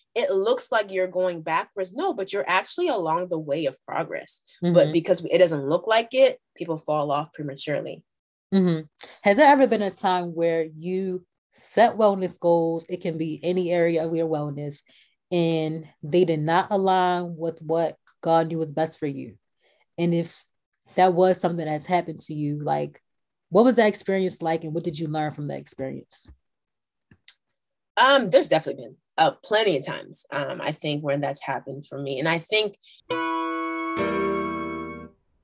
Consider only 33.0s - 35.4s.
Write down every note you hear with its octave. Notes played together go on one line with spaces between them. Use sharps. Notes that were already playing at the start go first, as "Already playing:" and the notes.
E4 B4 C#6
E2 G3 A#3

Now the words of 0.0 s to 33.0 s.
it looks like you're going backwards. No, but you're actually along the way of progress. Mm-hmm. But because it doesn't look like it, people fall off prematurely. Mm-hmm. Has there ever been a time where you set wellness goals. It can be any area of your wellness, and they did not align with what God knew was best for you. And if that was something that's happened to you, like what was that experience like, and what did you learn from that experience? Um, there's definitely been uh, plenty of times. Um, I think when that's happened for me, and I think